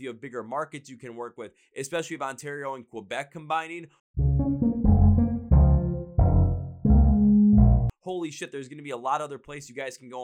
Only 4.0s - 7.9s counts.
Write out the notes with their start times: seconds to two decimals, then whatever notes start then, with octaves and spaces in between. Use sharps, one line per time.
4.17 C#2 C#3
4.39 C#4
4.62 A#3
4.84 F1 G#3
4.87 F2 C#3
5.02 G#3
5.18 A#3
5.51 C#2 C#3 F3
6.18 F1 F2 C#3
6.85 C#2 C#3 G#3
6.95 A#3
7.04 G#3
7.53 A#1 A#2